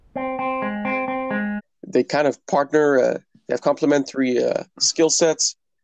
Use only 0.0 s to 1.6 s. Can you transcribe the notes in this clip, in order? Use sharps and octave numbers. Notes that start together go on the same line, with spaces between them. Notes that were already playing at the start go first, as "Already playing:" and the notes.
C4
C4
G#3
C4
C4
G#3